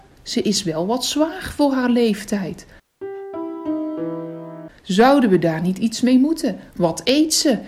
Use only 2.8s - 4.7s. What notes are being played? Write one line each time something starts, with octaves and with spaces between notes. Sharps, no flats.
G4
E4
D#4
E3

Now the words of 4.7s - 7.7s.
Zouden we daar niet iets mee moeten? Wat eet ze?